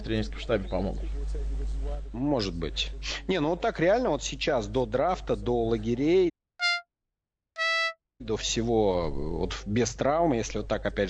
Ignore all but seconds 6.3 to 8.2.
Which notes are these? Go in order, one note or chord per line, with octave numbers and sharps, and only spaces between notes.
F5
E5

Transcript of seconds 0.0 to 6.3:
тренерском штабе помогут. Может быть. Не, ну вот так реально вот сейчас до драфта, до лагерей,